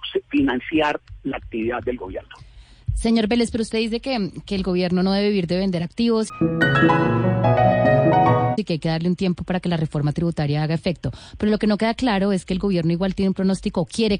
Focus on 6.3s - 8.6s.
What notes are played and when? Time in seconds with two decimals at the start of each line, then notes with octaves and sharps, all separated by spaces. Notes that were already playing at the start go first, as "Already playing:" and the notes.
Already playing: D#6
6.41 E3
6.61 C#3 F#6 A#6
6.75 E6 G#6
6.82 E3
6.89 G#5 B5
7.02 A#2
7.23 F#3
7.44 B2 E5 G#5
7.57 D#5 F#5
7.64 F#3
7.72 D#5
7.85 C#3 D#5
7.98 D#5
8.05 E3
8.12 F#5 A#5
8.26 B2 A#5 C#6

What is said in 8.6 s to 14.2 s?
y que hay que darle un tiempo para que la reforma tributaria haga efecto. Pero lo que no queda claro es que el gobierno igual tiene un pronóstico, quiere